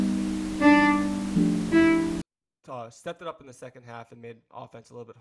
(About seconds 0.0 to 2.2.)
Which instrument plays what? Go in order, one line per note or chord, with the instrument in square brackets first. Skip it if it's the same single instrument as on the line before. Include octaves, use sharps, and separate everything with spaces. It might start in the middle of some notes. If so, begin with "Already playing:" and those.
Already playing: [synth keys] G3 B3 D#4
[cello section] D4
[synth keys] F3 A3 D4 G4
[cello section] E4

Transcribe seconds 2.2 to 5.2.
uh, stepped it up in the second half and made offense a little bit